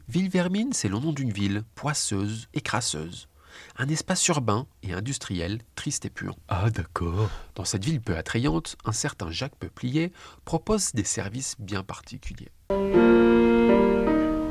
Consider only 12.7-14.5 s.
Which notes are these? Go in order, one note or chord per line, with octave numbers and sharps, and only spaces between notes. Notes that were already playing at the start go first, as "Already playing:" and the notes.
Already playing: G3
F3 A#3
G3
D#4